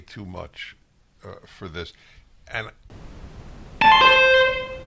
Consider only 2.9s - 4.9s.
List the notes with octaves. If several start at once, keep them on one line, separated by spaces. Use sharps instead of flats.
A5
C6
C5